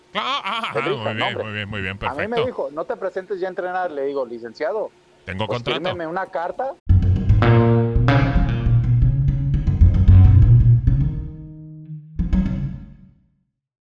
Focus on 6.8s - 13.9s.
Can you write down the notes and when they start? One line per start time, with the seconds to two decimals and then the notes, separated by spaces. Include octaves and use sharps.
6.89 F#2
7.02 F2
7.16 F#2
7.29 G#2
7.42 A#2
7.96 B2
8.08 C#3
8.21 F3
8.35 F3
8.42 B2
8.48 A#2
8.66 A#2
8.84 B2
9.02 C#3
9.28 C#3
9.54 C#3
9.67 F#2
9.81 F2
9.94 F#2
10.08 F#2
10.24 B2
10.42 A#2
10.60 A#2
10.87 C#3
11.01 D#3
12.19 F3
12.33 F#3
12.46 C#3